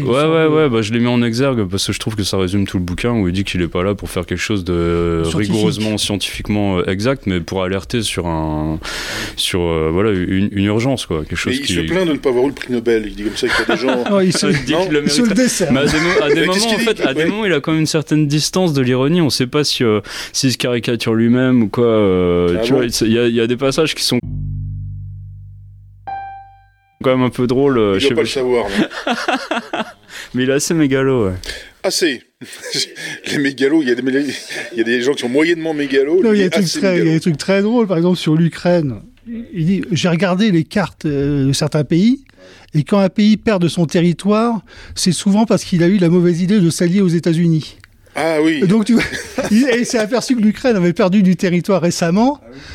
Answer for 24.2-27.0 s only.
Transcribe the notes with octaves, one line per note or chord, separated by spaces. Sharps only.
G1
G5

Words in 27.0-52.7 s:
quand même un peu drôles. euh, Il je doit sais pas pas, le savoir. mais il est assez mégalo, ouais. Assez. Les mégalos, il y, a des, mé- il y a des gens qui sont moyennement mégalos. Non, il y a des trucs très drôles, par exemple sur l'Ukraine. Il dit J'ai regardé les cartes euh, de certains pays, et quand un pays perd de son territoire, c'est souvent parce qu'il a eu la mauvaise idée de s'allier aux États-Unis. Ah oui. Donc, tu vois, il il s'est aperçu que l'Ukraine avait perdu du territoire récemment.